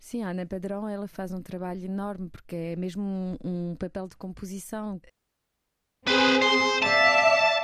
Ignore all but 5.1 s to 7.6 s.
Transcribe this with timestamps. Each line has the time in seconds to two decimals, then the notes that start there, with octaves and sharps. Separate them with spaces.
6.07 C4 G#4 B4 C5
6.42 C5
6.82 D5 E5 F5 A5